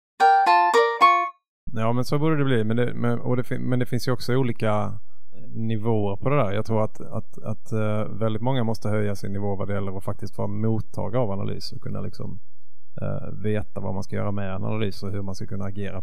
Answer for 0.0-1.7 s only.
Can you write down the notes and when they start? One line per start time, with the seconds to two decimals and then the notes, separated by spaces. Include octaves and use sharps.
0.20 A#4 D5 G5
0.46 F4 A5
0.74 A#4 D5 D6
1.01 F4 C#6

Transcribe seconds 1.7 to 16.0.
Ja men så borde det bli. Men det, men, det, men det finns ju också olika nivåer på det där. Jag tror att, att, att eh, väldigt många måste höja sin nivå vad det gäller att faktiskt vara mottagare av analys och kunna liksom uh, veta vad man ska göra med en analys och hur man ska kunna agera